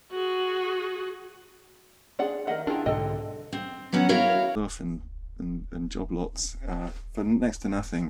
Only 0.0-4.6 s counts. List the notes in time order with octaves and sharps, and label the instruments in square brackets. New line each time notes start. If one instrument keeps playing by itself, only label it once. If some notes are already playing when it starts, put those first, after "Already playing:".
[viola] F#4 G#4
[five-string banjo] D4 F4 F#5 [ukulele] G#4 D5
[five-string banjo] D#3 F#5 [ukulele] A#4 D#5 E5
[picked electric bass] D4 [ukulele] E4 G#4 G5 [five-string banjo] F4 A#4
[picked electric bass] B1 G#2 D3 [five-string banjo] C4 D#5 [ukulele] A4 G5
[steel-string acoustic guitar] C4
F#3 B3 C#4 F#5
E4 F#4 A#4 C#5 F5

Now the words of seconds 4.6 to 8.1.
off and and, and job lots uh, for next to nothing